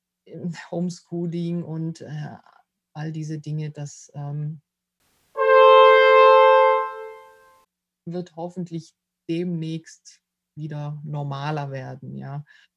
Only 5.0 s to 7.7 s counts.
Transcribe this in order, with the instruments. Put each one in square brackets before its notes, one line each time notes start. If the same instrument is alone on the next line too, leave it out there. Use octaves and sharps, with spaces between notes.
[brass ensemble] A4 C5